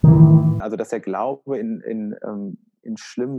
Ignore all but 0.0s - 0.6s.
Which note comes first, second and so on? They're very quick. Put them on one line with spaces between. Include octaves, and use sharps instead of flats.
D#3 E3 A2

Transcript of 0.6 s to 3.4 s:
Also, dass der Glaube in, in, ähm, in schlimmen